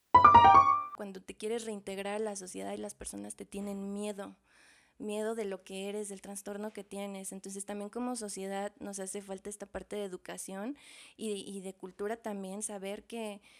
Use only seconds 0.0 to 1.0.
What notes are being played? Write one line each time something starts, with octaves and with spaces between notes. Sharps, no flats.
B5
D6
A#5
G5
C#6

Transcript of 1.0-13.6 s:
Cuando te quieres reintegrar a la sociedad y las personas te tienen miedo miedo de lo que eres, del trastorno que tienes. Entonces también como sociedad nos hace falta esta parte de educación y, de cultura también, saber que